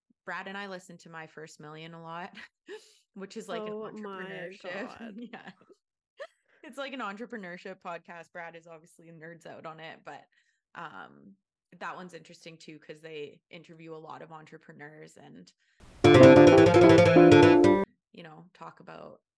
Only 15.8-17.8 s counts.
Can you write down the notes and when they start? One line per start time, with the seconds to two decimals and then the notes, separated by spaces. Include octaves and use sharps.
16.04 D3 D4 F4
16.14 C3
16.20 D3 C4 E4
16.36 D3 D4 F4
16.47 E3
16.52 E4 G4
16.58 E3
16.66 F3
16.74 E3 F4
16.81 F3 E4 G4
16.89 E3
16.98 F3
17.05 E3
17.16 D4 F4
17.32 D3
17.43 E3
17.64 G3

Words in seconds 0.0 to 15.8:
Brad and I listened to my first million a lot, which is like oh an entrepreneurship. yeah. it's like an entrepreneurship podcast. Brad is obviously nerds out on it, but um that one's interesting too because they interview a lot of entrepreneurs and